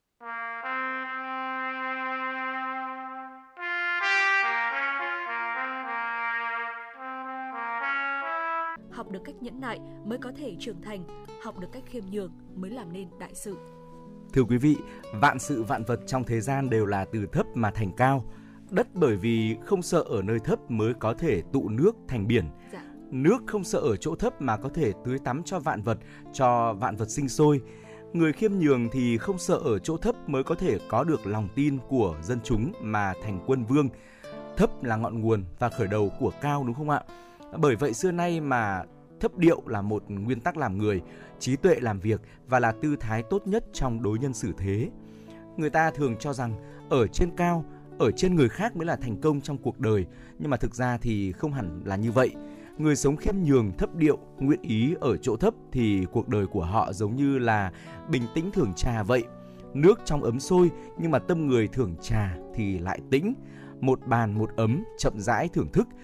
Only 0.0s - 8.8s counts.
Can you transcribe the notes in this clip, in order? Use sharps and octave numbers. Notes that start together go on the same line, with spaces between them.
A#3
C4
C4
F4
G4
A#3
C#4
F4
A#3
C4
A#3
C4
C4
A#3
C#4
E4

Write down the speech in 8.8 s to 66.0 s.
học được cách nhẫn nại mới có thể trưởng thành học được cách khiêm nhường mới làm nên đại sự Thưa quý vị, vạn sự vạn vật trong thế gian đều là từ thấp mà thành cao. Đất bởi vì không sợ ở nơi thấp mới có thể tụ nước thành biển. dạ Nước không sợ ở chỗ thấp mà có thể tưới tắm cho vạn vật, cho vạn vật sinh sôi. Người khiêm nhường thì không sợ ở chỗ thấp mới có thể có được lòng tin của dân chúng mà thành quân vương. thấp là ngọn nguồn và khởi đầu của cao đúng không ạ? Bởi vậy xưa nay mà thấp điệu là một nguyên tắc làm người, trí tuệ làm việc và là tư thái tốt nhất trong đối nhân xử thế. Người ta thường cho rằng ở trên cao, ở trên người khác mới là thành công trong cuộc đời, nhưng mà thực ra thì không hẳn là như vậy. Người sống khiêm nhường, thấp điệu, nguyện ý ở chỗ thấp thì cuộc đời của họ giống như là bình tĩnh thưởng trà vậy. Nước trong ấm sôi nhưng mà tâm người thưởng trà thì lại tĩnh. Một bàn một ấm chậm rãi thưởng thức